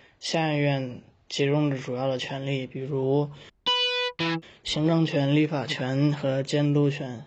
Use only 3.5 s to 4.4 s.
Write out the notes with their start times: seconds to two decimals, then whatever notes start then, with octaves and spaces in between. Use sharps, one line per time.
3.68 B4
4.20 E3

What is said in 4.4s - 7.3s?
行政权、立法权和监督权。